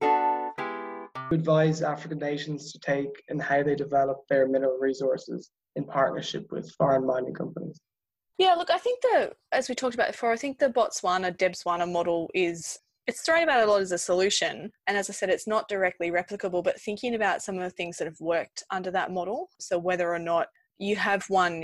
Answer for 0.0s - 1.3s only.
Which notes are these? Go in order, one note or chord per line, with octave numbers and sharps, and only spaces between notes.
B3 D4 F#4 A4
G#3 B3 E4 G4
C3